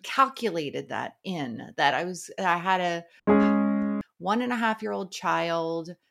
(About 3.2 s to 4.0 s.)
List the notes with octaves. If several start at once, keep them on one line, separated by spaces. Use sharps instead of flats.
G#3 C#4 G#4